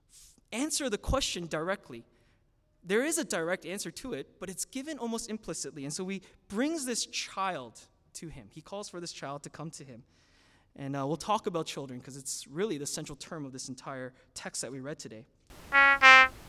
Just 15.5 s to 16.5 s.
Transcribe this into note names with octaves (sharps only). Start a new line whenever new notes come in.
C#4
C4